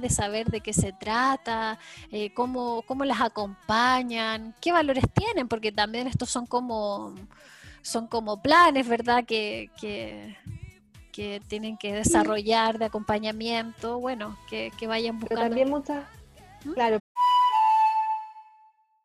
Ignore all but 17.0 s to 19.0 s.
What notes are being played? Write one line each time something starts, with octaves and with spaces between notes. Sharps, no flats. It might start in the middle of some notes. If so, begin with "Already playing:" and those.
B5
A5